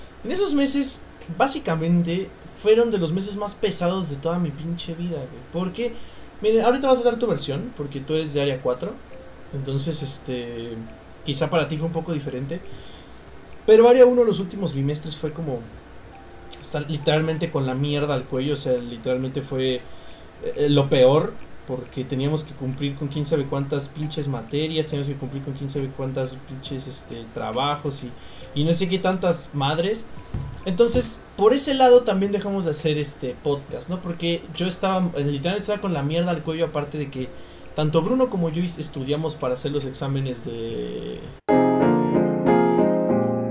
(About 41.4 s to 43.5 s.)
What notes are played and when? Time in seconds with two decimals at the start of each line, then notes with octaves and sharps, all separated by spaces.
41.49 C3 F3 C4 D#4 G#4
41.80 D3 F3 A#3
42.12 D3 F3 G#3 C4
42.45 C3 F3 A#3 F4 G#4
42.76 F3 G#3 C4 D#4
43.09 A#2 G#3 C4 G4